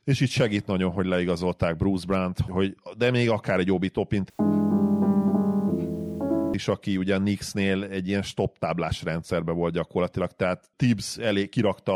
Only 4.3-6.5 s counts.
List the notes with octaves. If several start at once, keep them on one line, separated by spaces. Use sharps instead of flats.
G2 E3 G#3
G3
G3
G3
G#3
F2 E3
C#4
E4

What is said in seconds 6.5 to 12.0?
is, aki ugye Knicksnél egy ilyen stop táblás rendszerbe volt gyakorlatilag, tehát Tibbs elé kirakta